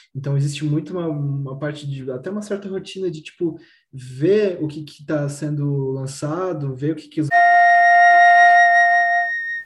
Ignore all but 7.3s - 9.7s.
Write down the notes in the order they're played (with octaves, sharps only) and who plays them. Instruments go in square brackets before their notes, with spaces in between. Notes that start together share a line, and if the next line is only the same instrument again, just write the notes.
[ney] F5 [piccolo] A#6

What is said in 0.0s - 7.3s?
Então existe muito uma, uma parte de, até uma certa rotina de, tipo, ver o que está sendo lançado, ver o que, que os